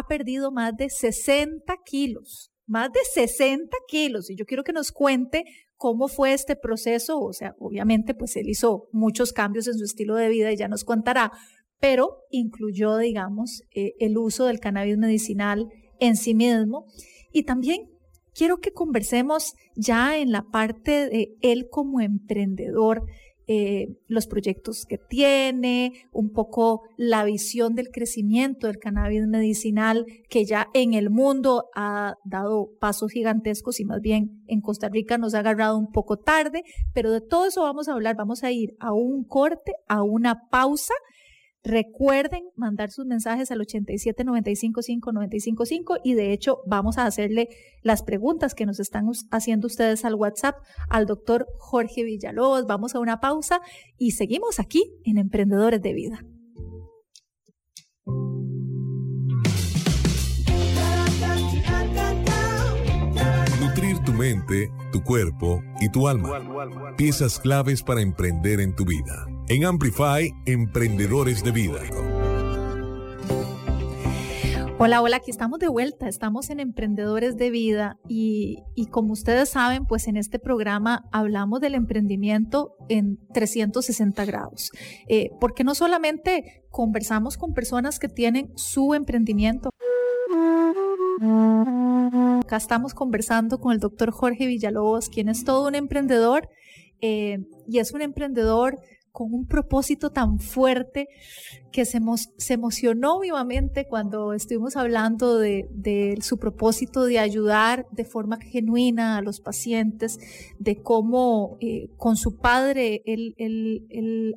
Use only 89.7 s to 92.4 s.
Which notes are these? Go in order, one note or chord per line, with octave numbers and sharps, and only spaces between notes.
B4
F#4
E4
G4
F#4
A3
C4
B3
B3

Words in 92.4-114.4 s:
acá estamos conversando con el doctor Jorge Villalobos, quien es todo un emprendedor eh, y es un emprendedor con un propósito tan fuerte que se, emocionó vivamente cuando estuvimos hablando de, su propósito de ayudar de forma genuina a los pacientes, de cómo eh, con su padre él,